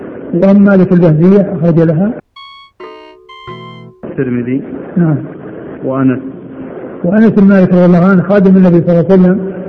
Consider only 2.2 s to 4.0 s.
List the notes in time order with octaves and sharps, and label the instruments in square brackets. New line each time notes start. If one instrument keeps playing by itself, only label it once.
[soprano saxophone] C#6
[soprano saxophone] D#4 [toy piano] F#4 A4
[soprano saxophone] C6
[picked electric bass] B2 E3 A3 [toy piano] F#4